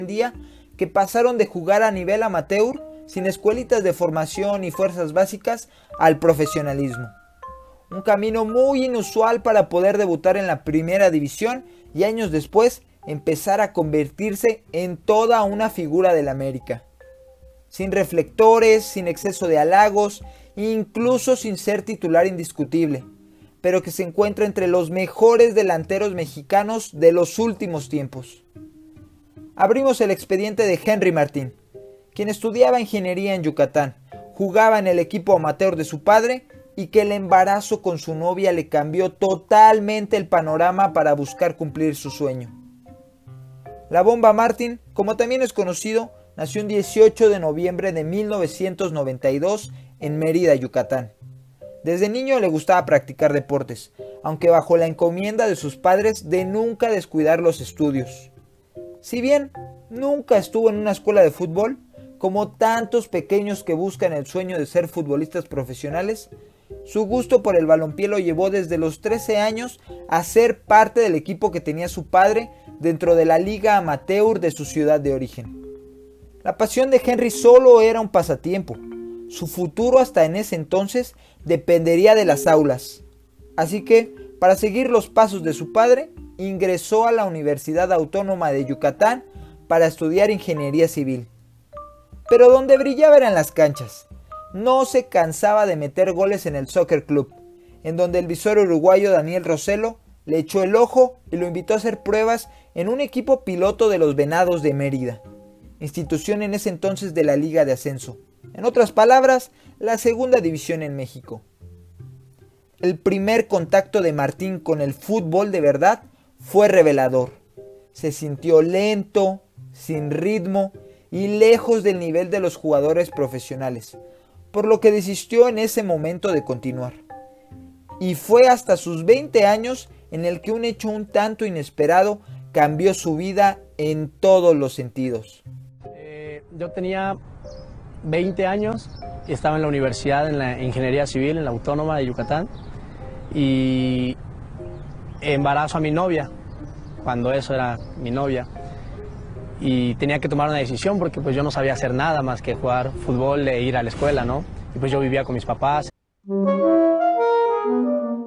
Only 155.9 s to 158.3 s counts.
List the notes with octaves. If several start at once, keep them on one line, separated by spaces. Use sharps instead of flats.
G3
C#5
E4
F5
A#4
G#4
B3
D5
A#3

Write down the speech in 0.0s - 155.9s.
en día que pasaron de jugar a nivel amateur, sin escuelitas de formación y fuerzas básicas, al profesionalismo. Un camino muy inusual para poder debutar en la primera división y años después empezar a convertirse en toda una figura del América. Sin reflectores, sin exceso de halagos, incluso sin ser titular indiscutible pero que se encuentra entre los mejores delanteros mexicanos de los últimos tiempos. Abrimos el expediente de Henry Martín, quien estudiaba ingeniería en Yucatán, jugaba en el equipo amateur de su padre y que el embarazo con su novia le cambió totalmente el panorama para buscar cumplir su sueño. La bomba Martín, como también es conocido, nació el 18 de noviembre de 1992 en Mérida, Yucatán. Desde niño le gustaba practicar deportes, aunque bajo la encomienda de sus padres de nunca descuidar los estudios. Si bien nunca estuvo en una escuela de fútbol, como tantos pequeños que buscan el sueño de ser futbolistas profesionales, su gusto por el balompié lo llevó desde los 13 años a ser parte del equipo que tenía su padre dentro de la liga amateur de su ciudad de origen. La pasión de Henry solo era un pasatiempo, su futuro hasta en ese entonces dependería de las aulas. Así que, para seguir los pasos de su padre, ingresó a la Universidad Autónoma de Yucatán para estudiar ingeniería civil. Pero donde brillaba era en las canchas. No se cansaba de meter goles en el Soccer Club, en donde el visor uruguayo Daniel Roselo le echó el ojo y lo invitó a hacer pruebas en un equipo piloto de los Venados de Mérida, institución en ese entonces de la Liga de Ascenso. En otras palabras, la segunda división en México. El primer contacto de Martín con el fútbol de verdad fue revelador. Se sintió lento, sin ritmo y lejos del nivel de los jugadores profesionales, por lo que desistió en ese momento de continuar. Y fue hasta sus 20 años en el que un hecho un tanto inesperado cambió su vida en todos los sentidos. Eh, yo tenía 20 años estaba en la universidad en la ingeniería civil en la autónoma de Yucatán y embarazo a mi novia cuando eso era mi novia y tenía que tomar una decisión porque pues yo no sabía hacer nada más que jugar fútbol e ir a la escuela, ¿no? Y pues yo vivía con mis papás,